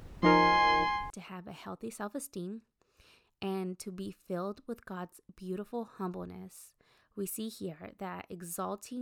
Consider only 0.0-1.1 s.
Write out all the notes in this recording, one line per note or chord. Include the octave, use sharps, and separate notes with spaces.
F3 D#4 A#4 G#5 C6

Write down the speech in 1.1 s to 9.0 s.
to have a healthy self esteem and to be filled with God's beautiful humbleness, we see here that exalting